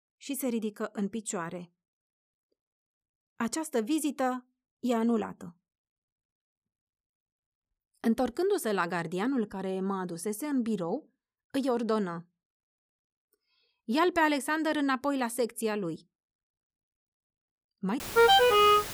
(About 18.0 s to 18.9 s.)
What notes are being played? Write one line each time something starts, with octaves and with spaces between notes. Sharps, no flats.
A#4
G5
B4
G#4